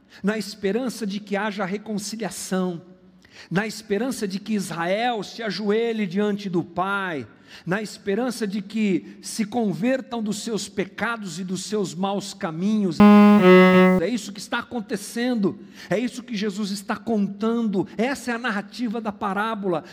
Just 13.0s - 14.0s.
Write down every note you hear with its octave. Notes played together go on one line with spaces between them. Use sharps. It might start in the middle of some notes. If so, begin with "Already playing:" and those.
Already playing: G#3
F#3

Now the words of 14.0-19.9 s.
É isso que está acontecendo, é isso que Jesus está contando. Essa é a narrativa da parábola.